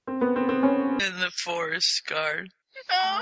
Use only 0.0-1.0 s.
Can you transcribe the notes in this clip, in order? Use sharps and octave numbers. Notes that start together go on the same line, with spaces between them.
C4
B3
C4
C4
C#4